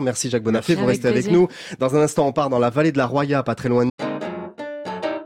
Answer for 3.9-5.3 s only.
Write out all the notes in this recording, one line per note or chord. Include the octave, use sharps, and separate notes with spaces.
D3 G#3 A#3 C4 D#4
F2 F3 F#3 G#3
D4
F#2 F#3 A4
D#4 E4 G4 D5 D#5 A#5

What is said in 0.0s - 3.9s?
Merci Jacques Bonafé. Vous Avec restez avec nous. Dans un instant, on part dans la vallée de la Roya, pas très loin de